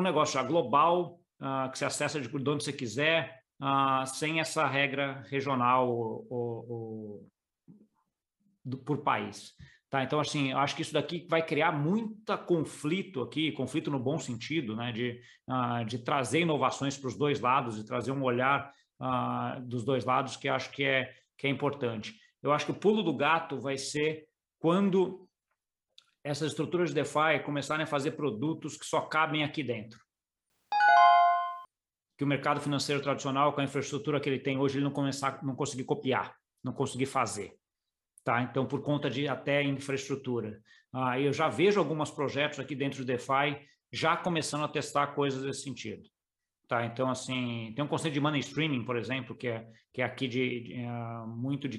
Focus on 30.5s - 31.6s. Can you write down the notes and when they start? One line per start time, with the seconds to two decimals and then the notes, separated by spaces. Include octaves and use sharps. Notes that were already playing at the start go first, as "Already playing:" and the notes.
30.72 G#5
30.80 F#6
30.88 F5
30.97 C6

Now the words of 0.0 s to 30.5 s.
negócio já global, ah, que se acessa de onde você quiser, ah, sem essa regra regional ou, ou, ou do, por país. Tá, então, assim, eu acho que isso daqui vai criar muita conflito aqui, conflito no bom sentido, né, de, uh, de trazer inovações para os dois lados, de trazer um olhar uh, dos dois lados que acho que é, que é importante. Eu acho que o pulo do gato vai ser quando essas estruturas de DeFi começarem a fazer produtos que só cabem aqui dentro.